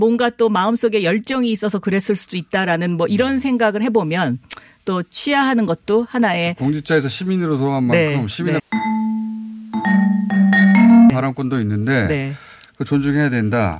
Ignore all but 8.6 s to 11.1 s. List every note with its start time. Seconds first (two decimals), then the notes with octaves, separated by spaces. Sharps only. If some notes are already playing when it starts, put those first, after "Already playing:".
8.72 A3
9.73 A3
9.85 G3
10.30 G3
10.53 G3
10.75 A#3
10.90 A#3